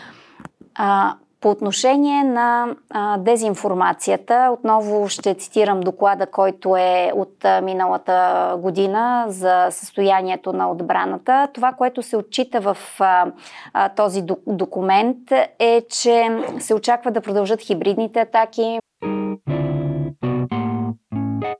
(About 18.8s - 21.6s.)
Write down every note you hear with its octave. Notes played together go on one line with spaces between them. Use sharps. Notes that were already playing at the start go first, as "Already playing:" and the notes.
G3 D#4 G#4 A#4
C#2 D3 C4 E4 F4 D5
B1 C3 B3 F#4 D5
A2 A#3 G4 F#5 C6
A2 C#4
G#4 D#5 F#5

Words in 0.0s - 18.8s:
А, по отношение на а, дезинформацията, отново ще цитирам доклада, който е от а, миналата година за състоянието на отбраната. Това, което се отчита в а, а, този документ е, че се очаква да продължат хибридните атаки,